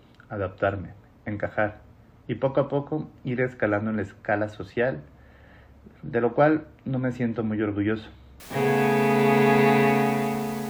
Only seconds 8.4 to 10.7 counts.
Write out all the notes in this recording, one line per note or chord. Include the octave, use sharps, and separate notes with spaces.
C#3 A3 B3